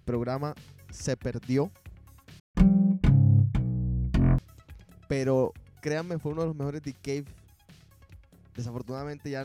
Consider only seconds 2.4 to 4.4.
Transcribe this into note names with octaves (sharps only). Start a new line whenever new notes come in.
F3 G3
G#2 C#3
B1
F1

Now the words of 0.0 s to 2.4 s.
programa se perdió.